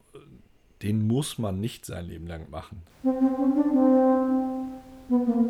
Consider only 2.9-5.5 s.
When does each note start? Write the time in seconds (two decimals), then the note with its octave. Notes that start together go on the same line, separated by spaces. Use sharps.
3.04 C4
3.21 C4
3.38 C#4
3.55 D4
3.72 C4
5.09 B3
5.26 A#3